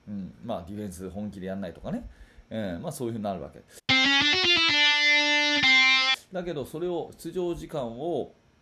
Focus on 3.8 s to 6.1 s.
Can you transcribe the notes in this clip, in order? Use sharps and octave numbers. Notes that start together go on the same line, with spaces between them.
C4
C#4
D4
F#4
F4
E4
D4
C4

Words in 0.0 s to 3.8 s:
うんまあ、ディフェンス本気でやらないとかね、えーまあ、そういうふうになるわけ。